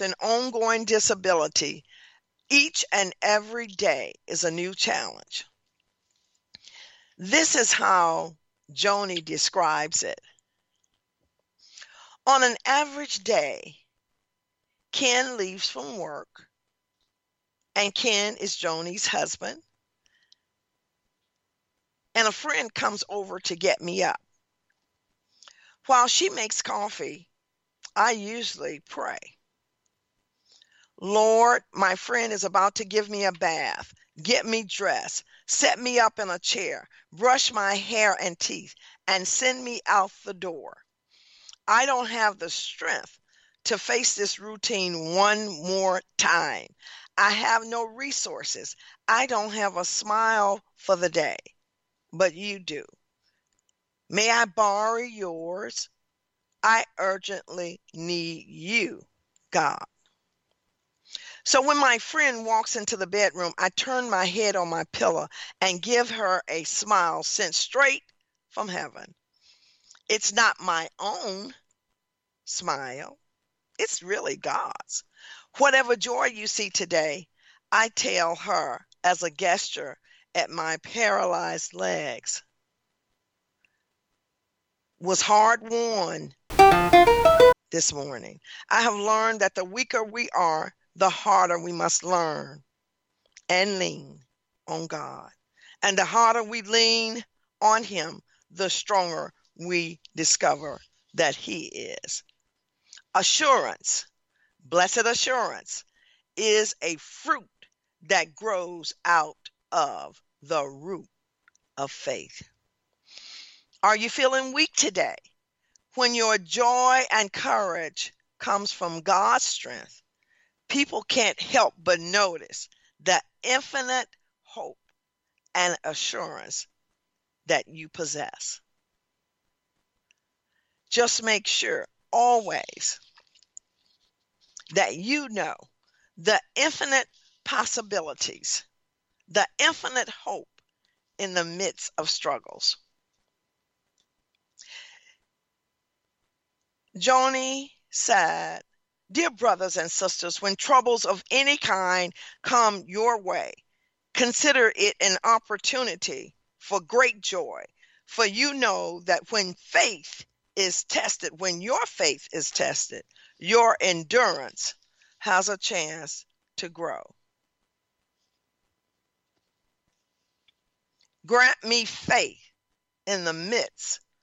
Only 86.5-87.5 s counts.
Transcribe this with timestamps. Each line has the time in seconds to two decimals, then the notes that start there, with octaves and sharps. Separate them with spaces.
86.59 G4
86.71 F3
86.93 F4
87.07 A#4
87.25 E5
87.40 B4